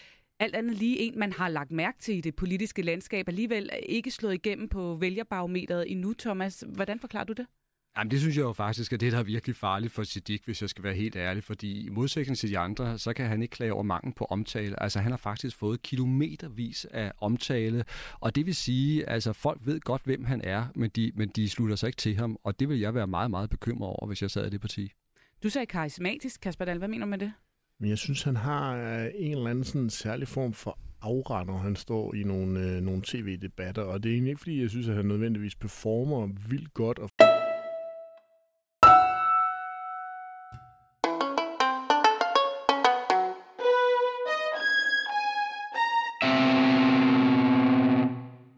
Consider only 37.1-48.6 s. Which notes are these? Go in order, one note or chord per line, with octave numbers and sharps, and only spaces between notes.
E5
F#5 E6
E3
C#4
E4
C4
D4
A4
F5
C#5
C#4
B3
F#3
B4
D#5
G#6
G#5
A#5
B2 C4 E5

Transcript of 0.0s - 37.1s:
alt andet lige en, man har lagt mærke til i det politiske landskab, alligevel ikke slået igennem på vælgerbarometeret endnu, Thomas. Hvordan forklarer du det? Jamen, det synes jeg jo faktisk er det, der er virkelig farligt for Siddiq, hvis jeg skal være helt ærlig, fordi i modsætning til de andre, så kan han ikke klage over mangel på omtale. Altså, han har faktisk fået kilometervis af omtale, og det vil sige, altså, folk ved godt, hvem han er, men de, men de slutter sig ikke til ham, og det vil jeg være meget, meget bekymret over, hvis jeg sad i det parti. Du sagde karismatisk, Kasper Dahl. Hvad mener du med det? Men jeg synes, han har øh, en eller anden sådan særlig form for aura, når han står i nogle, øh, nogle tv-debatter. Og det er egentlig ikke, fordi jeg synes, at han nødvendigvis performer vildt godt og